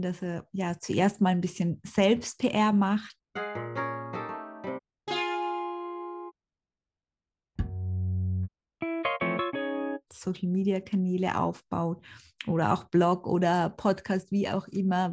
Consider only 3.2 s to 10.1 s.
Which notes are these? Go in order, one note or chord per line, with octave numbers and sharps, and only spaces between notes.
G#3 G#4 F5 F#5
A#2
C#4 G#4 A#4 C#5
A#3 D#4 G4 A4
A3
C3 G3
F4 G#4
F#2
E4
A#4 C#5 D#5 F5 C6
E3 F3 A3 C4 C#5
F4 C#5 C#6 E6
C#4 D#4 G#4 C#5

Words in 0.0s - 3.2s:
dass er ja zuerst mal ein bisschen Selbst-PR macht,